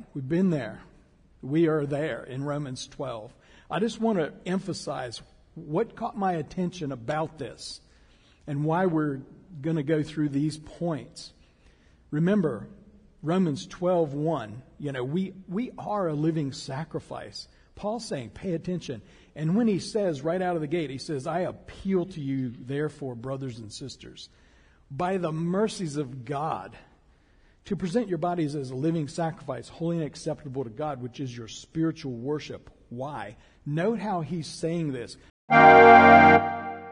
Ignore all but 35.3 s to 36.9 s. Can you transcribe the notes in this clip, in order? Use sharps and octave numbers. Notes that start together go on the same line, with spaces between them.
F#2 D#3 A#3 F5 G5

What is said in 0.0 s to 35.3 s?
We've been there. We are there in Romans 12. I just want to emphasize what caught my attention about this and why we're going to go through these points. Remember, Romans 12:1, you know, we we are a living sacrifice. Paul's saying, pay attention. And when he says right out of the gate, he says, I appeal to you, therefore, brothers and sisters, by the mercies of God, to present your bodies as a living sacrifice, holy and acceptable to God, which is your spiritual worship. Why? Note how he's saying this.